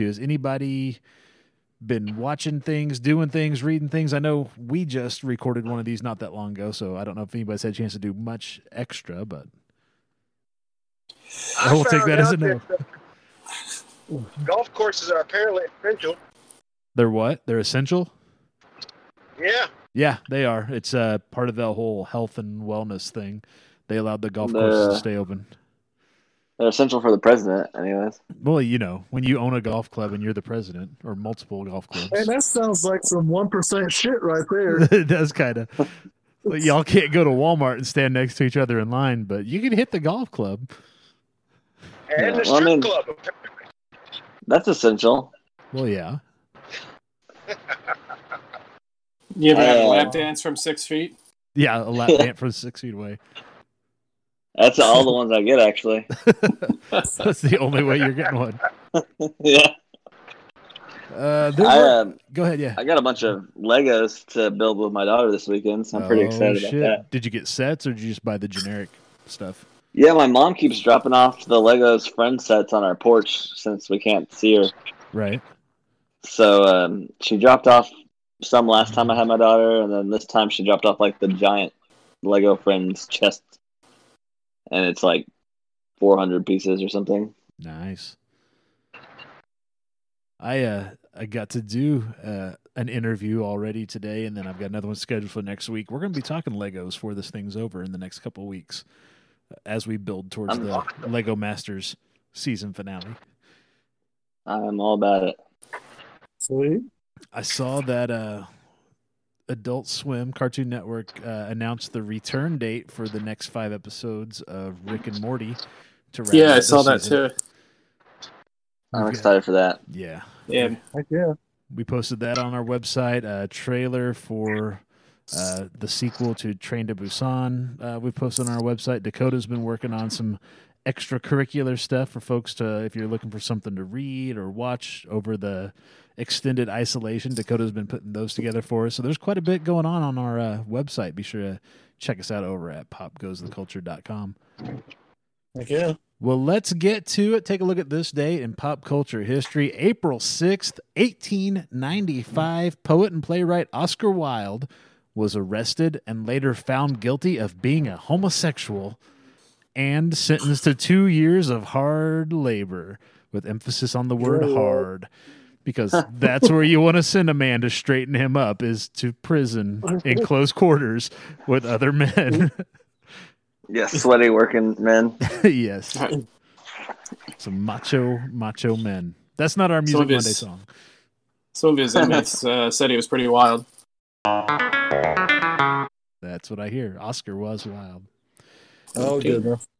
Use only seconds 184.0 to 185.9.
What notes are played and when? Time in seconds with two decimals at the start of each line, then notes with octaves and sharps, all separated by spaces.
184.25 G#2
184.48 D3
184.59 B3
184.73 C#4
184.91 C#2
185.04 D#2
185.17 F#3
185.29 D4
185.42 E3
185.59 C#3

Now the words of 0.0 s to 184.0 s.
Has anybody been watching things, doing things, reading things. I know we just recorded one of these not that long ago, so I don't know if anybody's had a chance to do much extra, but I will take that as a no. golf courses are apparently essential. They're what? They're essential? Yeah. Yeah, they are. It's uh, part of the whole health and wellness thing. They allowed the golf courses to stay open. They're essential for the president, anyways. Well, you know, when you own a golf club and you're the president or multiple golf clubs, And that sounds like some one percent shit right there. it does kind of. Y'all can't go to Walmart and stand next to each other in line, but you can hit the golf club. And Yeah, the well, I strip mean- club. That's essential. Well, yeah. You ever had a Uh, lap dance from six feet? Yeah, a lap dance from six feet away. That's all the ones I get, actually. That's the only way you're getting one. yeah. Uh, I, um, go ahead, yeah. I got a bunch of Legos to build with my daughter this weekend, so I'm pretty Oh, excited shit. about that. Did you get sets or did you just buy the generic stuff? Yeah, my mom keeps dropping off the Legos friend sets on our porch since we can't see her. Right. So um, she dropped off some last time I had my daughter, and then this time she dropped off like the giant Lego Friends chest, and it's like 400 pieces or something. Nice. I uh I got to do uh an interview already today and then I've got another one scheduled for next week. We're going to be talking Legos for this thing's over in the next couple weeks uh, as we build towards I'm- the Lego Masters season finale. I'm all about it. Sweet. I saw that uh, Adult Swim Cartoon Network uh, announced the return date for the next five episodes of Rick and Morty. To wrap Yeah, I saw that season. too. I'm We've excited for that. Yeah, Yeah, Heck yeah. we posted that on our website. A trailer for uh, the sequel to Train to Busan. Uh, we posted on our website. Dakota's been working on some extracurricular stuff for folks to, if you're looking for something to read or watch over the extended isolation. Dakota's been putting those together for us. So there's quite a bit going on on our uh, website. Be sure to check us out over at popgoestheculture.com. Heck yeah. Well, let's get to it. Take a look at this date in pop culture history. April 6th, 1895, poet and playwright Oscar Wilde was arrested and later found guilty of being a homosexual and sentenced to two years of hard labor, with emphasis on the word hard. Because that's where you want to send a man to straighten him up is to prison in close quarters with other men. Yeah, sweaty working men. yes. Some macho, macho men. That's not our Music of Monday song. some of his inmates uh, said he was pretty wild.